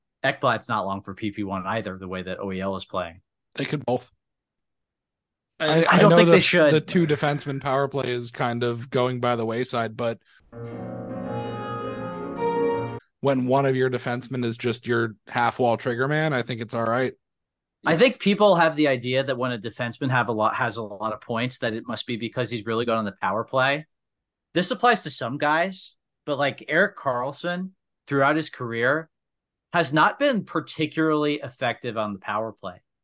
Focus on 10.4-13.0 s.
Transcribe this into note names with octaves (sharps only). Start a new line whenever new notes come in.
A#2
F#3 C4 D#4
A#2
F#3 C4 D#4
A#2 G#4
G#3 C4
A#2
G#3 C4
F3
G#3 C#4 F4
F3 A#4
G#3 C#4 F4
A#2